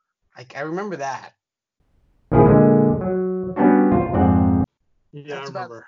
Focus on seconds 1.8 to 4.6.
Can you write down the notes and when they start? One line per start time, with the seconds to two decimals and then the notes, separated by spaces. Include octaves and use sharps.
2.32 A#1 D#3 F3 E4 G#4
2.45 A#2 D3 G#3
3.01 F#3
3.56 G3 B3 C#4 D4 F#4
3.92 F4 C5
4.13 F2 G#2 C4 D5 F#5